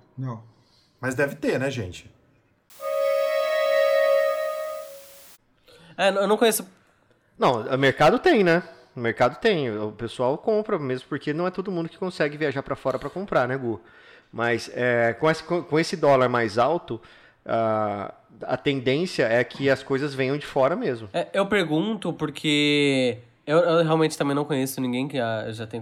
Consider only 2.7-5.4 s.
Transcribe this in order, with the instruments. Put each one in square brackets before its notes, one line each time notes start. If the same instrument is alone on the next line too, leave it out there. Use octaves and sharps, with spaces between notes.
[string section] C#5 E5 [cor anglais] D#5